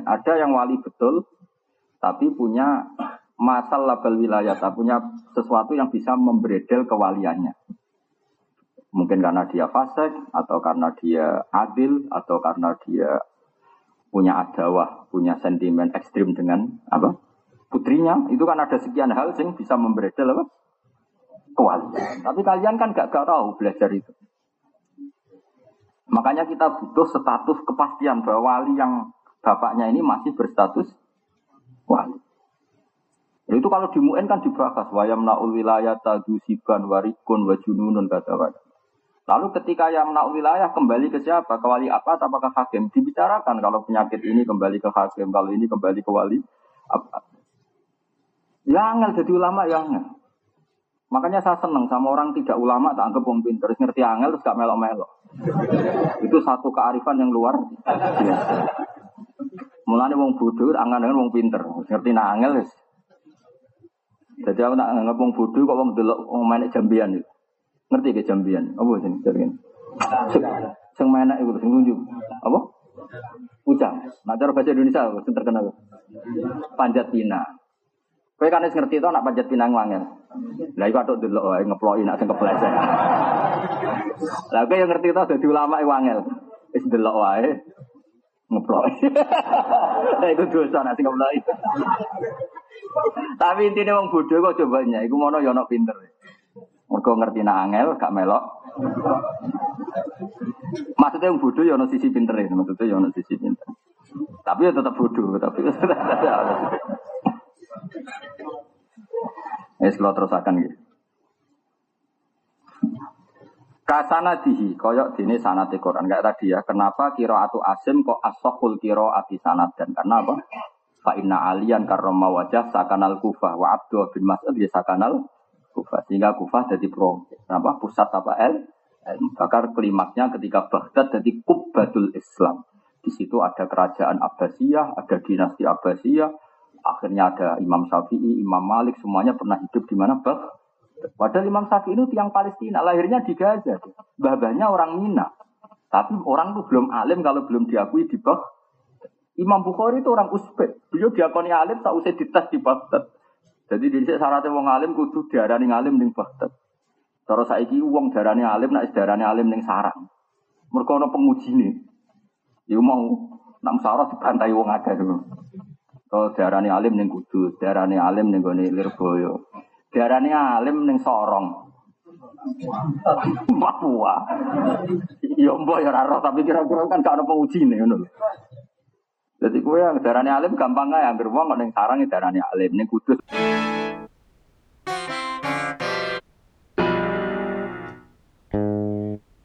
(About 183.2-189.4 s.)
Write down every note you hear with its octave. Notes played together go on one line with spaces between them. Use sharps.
E3 A3 D4 E4 A4 G#5
F3 F#4
C4 E4
F2 D3 C#4
B2 F3 G3
B1 F3 G3 D#5 B5
G#2